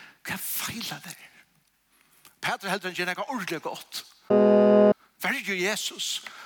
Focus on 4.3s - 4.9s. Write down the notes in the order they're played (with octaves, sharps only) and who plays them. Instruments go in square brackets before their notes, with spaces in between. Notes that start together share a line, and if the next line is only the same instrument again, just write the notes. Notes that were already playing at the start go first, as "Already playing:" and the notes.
Already playing: [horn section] B2 G#3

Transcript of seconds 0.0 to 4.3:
hva feiler der? Peter heldur han gjerne ordelig godt.